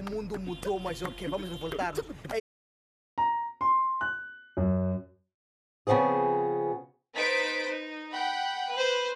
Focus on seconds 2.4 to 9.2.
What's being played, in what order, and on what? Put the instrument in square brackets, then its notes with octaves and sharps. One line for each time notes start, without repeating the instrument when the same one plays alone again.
[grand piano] A#5
C6
F#6
F#2
[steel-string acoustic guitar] C#3 F3 B3 C4 G#4
[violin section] D#4 B4 C5 A6 B6 D7
D#4
F#5 G5 B5
B4 C5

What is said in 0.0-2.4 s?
mundo mudou, mas ok, vamos revoltar. É